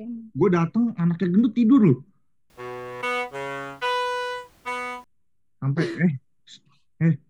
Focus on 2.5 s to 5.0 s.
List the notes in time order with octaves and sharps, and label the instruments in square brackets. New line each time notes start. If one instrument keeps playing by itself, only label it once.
[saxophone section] B2
B3
C#3
B4
B3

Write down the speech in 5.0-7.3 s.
Sampai eh eh